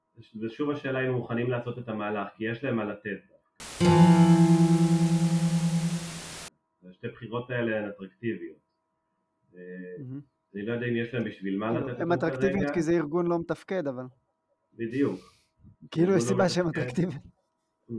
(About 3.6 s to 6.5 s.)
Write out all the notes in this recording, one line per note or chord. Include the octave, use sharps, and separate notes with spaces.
E3 F3